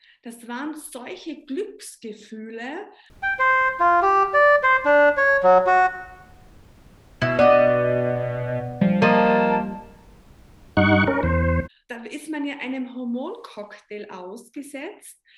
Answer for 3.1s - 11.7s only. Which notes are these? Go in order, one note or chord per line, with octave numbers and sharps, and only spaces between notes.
G5
C5
F4
G4
D5
C5
D4
C#5
F#3
F#4
B2 E4
B3 D5 D#5
F3 G3
F3 A#3 D#5 A5
G2 D#4 F#5 C#6
C#4 A#4
E2 C5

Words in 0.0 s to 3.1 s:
Das waren solche Glücksgefühle,